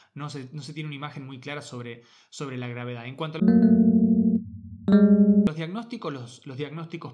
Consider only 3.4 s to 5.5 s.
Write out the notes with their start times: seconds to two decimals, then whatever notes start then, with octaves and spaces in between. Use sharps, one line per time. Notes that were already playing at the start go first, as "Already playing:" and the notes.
Already playing: F#3 A3
3.48 A#3
3.63 A3
4.88 G3
4.92 G#3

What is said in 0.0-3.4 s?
no se, no se tiene una imagen muy clara sobre, sobre, la gravedad. En cuanto a